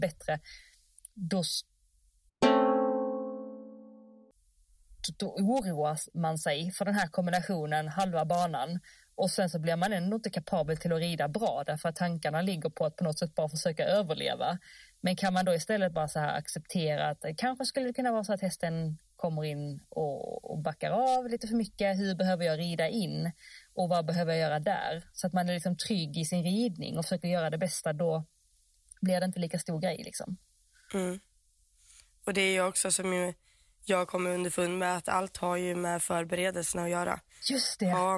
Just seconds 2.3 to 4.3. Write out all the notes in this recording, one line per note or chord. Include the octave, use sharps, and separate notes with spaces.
A3 C4 C#4